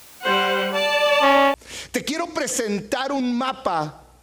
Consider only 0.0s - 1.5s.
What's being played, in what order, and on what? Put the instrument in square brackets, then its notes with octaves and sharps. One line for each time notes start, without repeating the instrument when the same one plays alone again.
[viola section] G3 C5 F#5
D5 A5
[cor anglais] C#4